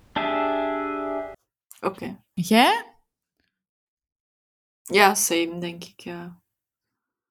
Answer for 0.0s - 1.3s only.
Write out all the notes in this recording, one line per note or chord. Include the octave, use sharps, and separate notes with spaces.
D4 G4 G#4 E5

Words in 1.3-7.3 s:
Oké. Jij? Ja, same, denk ik, ja.